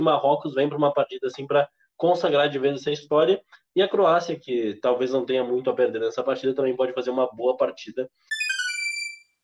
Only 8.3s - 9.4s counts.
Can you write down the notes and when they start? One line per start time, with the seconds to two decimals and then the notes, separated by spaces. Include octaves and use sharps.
8.31 A6
8.40 D#7
8.49 G6
8.59 F#6
8.68 D7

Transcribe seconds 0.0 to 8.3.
Marrocos vem para uma partida assim para consagrar de vez essa história. E a Croácia, que talvez não tenha muito a perder nessa partida, também pode fazer uma boa partida